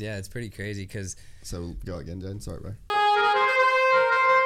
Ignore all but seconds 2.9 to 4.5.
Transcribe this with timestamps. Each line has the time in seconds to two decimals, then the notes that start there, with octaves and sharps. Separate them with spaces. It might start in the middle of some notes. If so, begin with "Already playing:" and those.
Already playing: G#4
3.16 A#4
3.22 G#4
3.34 C5
3.47 C5
3.58 C5
3.93 A#4
4.11 C5
4.27 C5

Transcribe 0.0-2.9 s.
Yeah, it's pretty crazy because So go again, Jane. Sorry, bro.